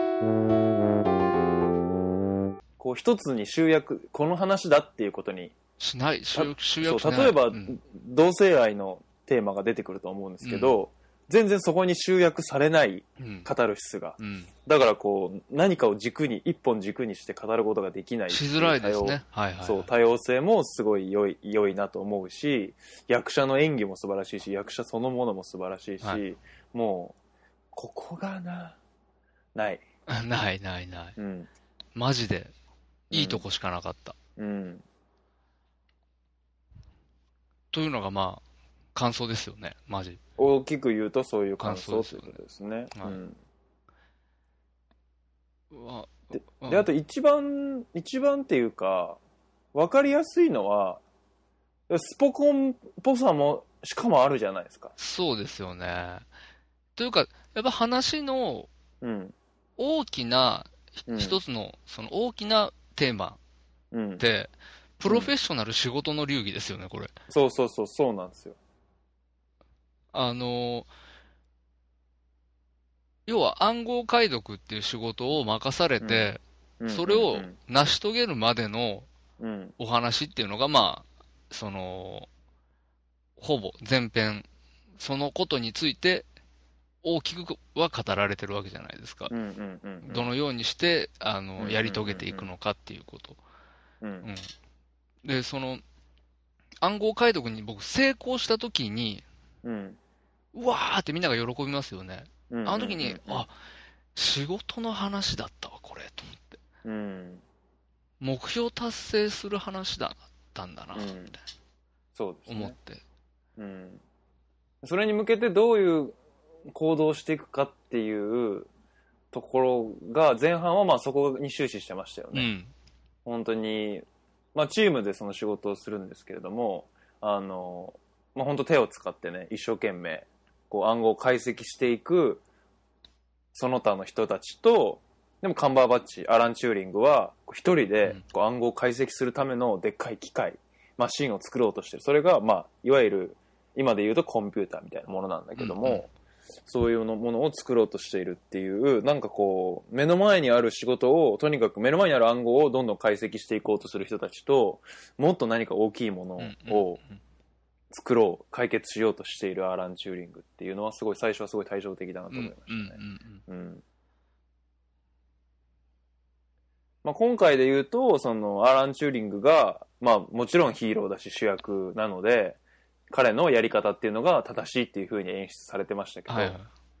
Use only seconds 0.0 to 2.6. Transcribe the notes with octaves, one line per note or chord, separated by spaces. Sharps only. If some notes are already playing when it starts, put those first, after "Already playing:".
Already playing: E4 F#4
A2
E4 F#4
G#2
F#2 F4 G4
F4 G4
F2 F#4 G#4
G4 A4
F#2
G2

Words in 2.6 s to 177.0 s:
こう、一つに集約、この話だっていうことにしない、集約、しない。例えば、うん同性愛のテーマが出てくると思うんですけど、全然そこに集約されないうん。カタルシスが。うん。だからこう、何かを軸に、一本軸にして語ることができない。しづらいですね。はいはい。そう、多様性もすごい良い、良いなと思うし、役者の演技も素晴らしいし、役者そのものも素晴らしいし、はいもう、ここがな、ない。ないないない。うん。マジで、いいとこしかなかった。うん。というのがまあ、感想ですよね。マジ。大きく言うとそういう感想ですよねいうことですね。はいうんであと一番、一番っていうか、わかりやすいのは、スポコンっぽさも、しかもあるじゃないですか。そうですよね。というか、やっぱ話のうん。大きな、うん一つの、その大きなテーマうん。で、プロフェッショナル仕事の流儀ですよね、これ。そうそうそう、そうなんですよ。あの、要は暗号解読っていう仕事を任されて、うん。それをうん。成し遂げるまでのうん。お話っていうのが、まあ、その、ほぼ全編、そのことについて大きくは語られてるわけじゃないですか。どのようにして、あの、やり遂げていくのかっていうこと。で、その、暗号解読に僕成功した時に、うん。うわーってみんなが喜びますよね。うんあの時に、うんあ、仕事の話だったわ、これ、と思って。うん。目標達成する話だったんだな、うんみたいそうですね。な思って。うん。それに向けてどういう行動をしていくかっていうところが、前半はまあそこに終始してましたよね。うん。本当に、まあチームでその仕事をするんですけれども、あの、まあ本当手を使ってね、一生懸命、こう暗号を解析していく、その他の人たちと、でもカンバーバッチ、アラン・チューリングは、一人でうん。こう暗号を解析するためのでっかい機械、マシンを作ろうとしてる。それが、まあ、いわゆる、今で言うとコンピューターみたいなものなんだけども、うんうん。そういうのものを作ろうとしているっていう、なんかこう、目の前にある仕事を、とにかく目の前にある暗号をどんどん解析していこうとする人たちと、もっと何か大きいものうんを作ろう、解決しようとしているアーラン・チューリングっていうのはすごい、最初はすごい対照的だなとうん。思いまうん。うんしたね。うん。うん。まあ、今回で言うと、その、アーラン・チューリングが、まあ、もちろんヒーローだし主役なので、彼のやり方っていうのが正しいっていう風に演出されてましたけど、はいはい。